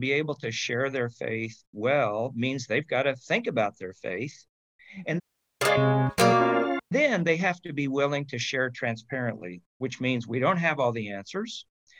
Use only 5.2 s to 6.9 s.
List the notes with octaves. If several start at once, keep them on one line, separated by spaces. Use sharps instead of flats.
C#3 G#3 G#4 D5 F5
C3
B2 F#3 A#3 G#4 A#4 D5
C#4 F4 F5